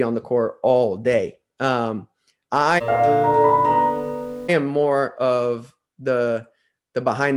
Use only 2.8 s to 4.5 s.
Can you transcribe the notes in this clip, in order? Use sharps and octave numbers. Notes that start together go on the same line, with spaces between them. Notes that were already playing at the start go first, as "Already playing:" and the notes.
Already playing: A#2
F5
D3
A#5
D3
B5
B3 A#5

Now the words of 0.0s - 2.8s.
on the court all day. Um, I